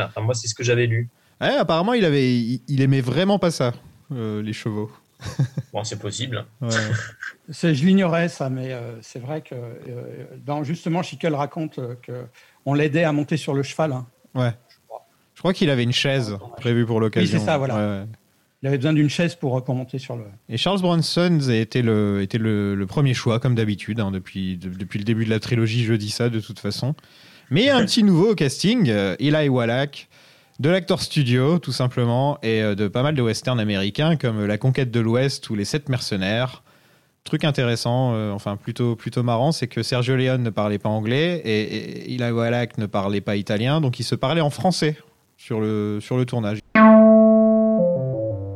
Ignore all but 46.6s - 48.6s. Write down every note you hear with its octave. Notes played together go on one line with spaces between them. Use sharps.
A3
F3
C3
A2
G2